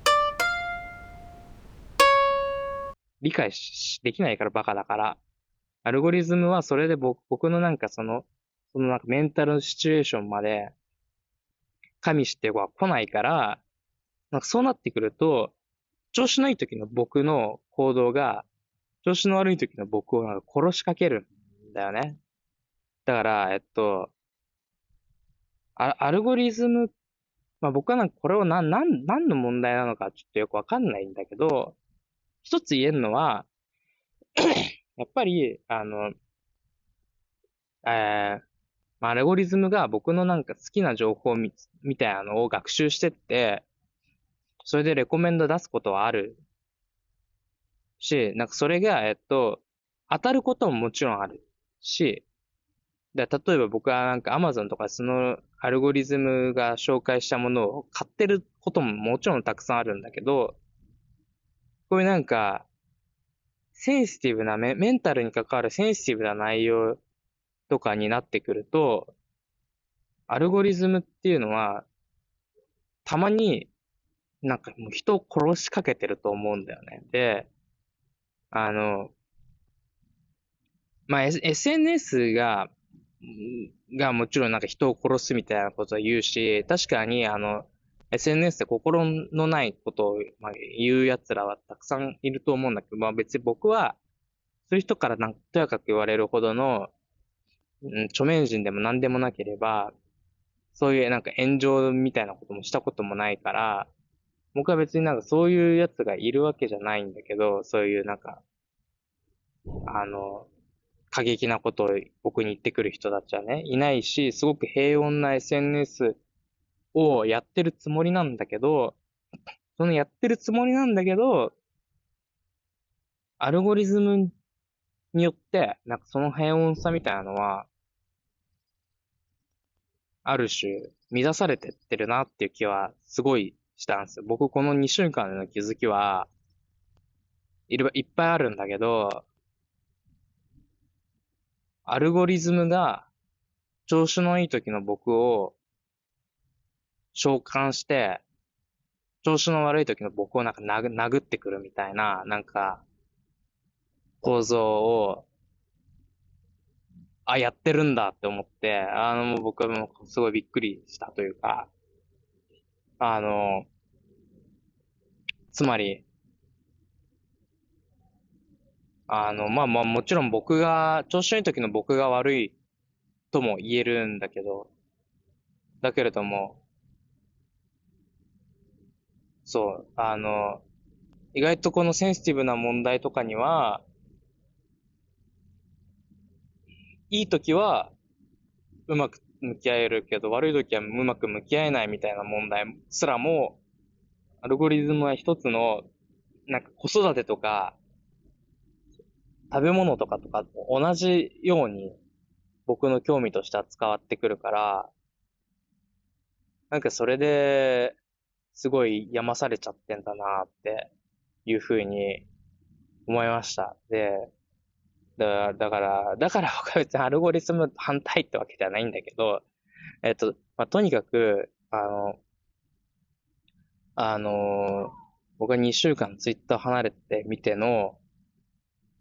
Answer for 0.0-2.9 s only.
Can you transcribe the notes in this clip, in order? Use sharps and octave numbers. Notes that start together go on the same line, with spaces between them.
D5
F5
C#5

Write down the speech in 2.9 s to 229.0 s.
理解しできないからバカだから。アルゴリズムはそれで僕僕のなんかその、そのなんかメンタルシチュエーションまで加味しては来ないから、なんかそうなってくると、調子のいい時の僕の行動が、調子の悪い時の僕をなんか殺しかけるんだよね。だから、えっと、アアルゴリズム、まあ僕はなんかこれを何、何、何の問題なのかちょっとよくわかんないんだけど、一つ言えるのは、やっぱり、あの、えー、まあ、アルゴリズムが僕のなんか好きな情報みみたいなのを学習してって、それでレコメンド出すことはある。し、なんかそれが、えっと、当たることももちろんある。し、で、例えば僕はなんか Amazon とかそのアルゴリズムが紹介したものを買ってることももちろんたくさんあるんだけど、こういうなんか、センシティブなメ、メンタルに関わるセンシティブな内容とかになってくると、アルゴリズムっていうのは、たまになんかもう人を殺しかけてると思うんだよね。で、あの、まあ、SNS が がもちろんなんか人を殺すみたいなことは言うし、確かにあの、SNS で心のないことを、まあ、言う奴らはたくさんいると思うんだけど、まあ別に僕は、そういう人からなんとやかく言われるほどの、うん、著名人でも何でもなければ、そういうなんか炎上みたいなこともしたこともないから、僕は別になんかそういう奴がいるわけじゃないんだけど、そういうなんか、あの、過激なことを 僕に言ってくる人たちはね、いないし、すごく平穏な SNS をやってるつもりなんだけど、そのやってるつもりなんだけど、アルゴリズムによって、なんかその平穏さみたいなのは、ある種、乱されてってるなっていう気はすごいしたんですよ。僕この2週間の気づきは、いる、いっぱいあるんだけど、アルゴリズムが調子のいい時の僕を召喚して、調子の悪い時の僕をなんか殴ってくるみたいな、なんか、構造を、あ、やってるんだって思って、あの、僕はもうすごいびっくりしたというか、あの、つまり、あの、まあまあもちろん僕が、調子のいい時の僕が悪いとも言えるんだけど、だけれども、そう、あの、意外とこのセンシティブな問題とかには、いい時は、うまく向き合えるけど、悪い時はうまく向き合えないみたいな問題すらも、アルゴリズムは一つの、なんか子育てとか、食べ物とかとか同じように僕の興味としては伝わってくるから、なんかそれで、すごい病まされちゃってんだなっていうふうに思いました。で、だだから、だから僕は別にアルゴリズム反対ってわけではないんだけど、えっと、まあ、とにかく、あの、あの、僕は2週間ツイッター離れてみての、